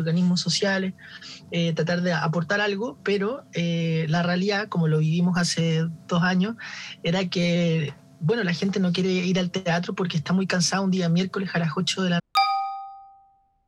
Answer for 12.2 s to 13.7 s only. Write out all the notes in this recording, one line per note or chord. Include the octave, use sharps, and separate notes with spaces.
G5 D#6